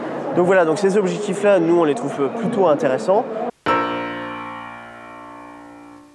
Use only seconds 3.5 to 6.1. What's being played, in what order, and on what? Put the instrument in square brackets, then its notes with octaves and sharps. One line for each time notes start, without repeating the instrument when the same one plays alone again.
[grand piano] A#1 A#4 C5 E6